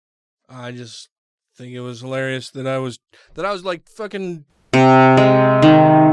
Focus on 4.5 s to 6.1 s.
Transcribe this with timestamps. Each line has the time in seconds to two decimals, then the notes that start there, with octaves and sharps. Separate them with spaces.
4.74 C3
5.17 G#3
5.62 D#3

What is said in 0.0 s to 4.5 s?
I just think it was hilarious that I was that I was like fucking.